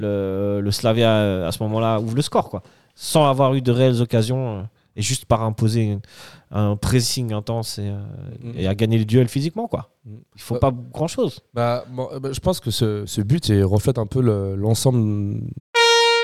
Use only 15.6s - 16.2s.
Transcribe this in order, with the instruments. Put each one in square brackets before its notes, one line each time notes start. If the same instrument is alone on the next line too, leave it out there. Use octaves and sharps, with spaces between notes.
[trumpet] A#4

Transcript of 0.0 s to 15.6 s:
le, le Slavia, euh, à ce moment-là, ouvre le score. Quoi. Sans avoir eu de réelles occasions. Et juste par imposer un pressing intense et, euh, et à gagner les duels physiquement. Quoi. Il faut Ouais. pas grand-chose. Bah, bon, bah, je pense que ce, ce but il reflète un peu le- l'ensemble